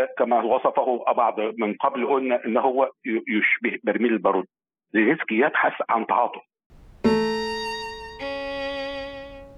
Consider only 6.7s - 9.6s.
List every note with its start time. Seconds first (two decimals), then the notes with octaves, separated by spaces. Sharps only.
7.04 A3 A#5
8.20 C#4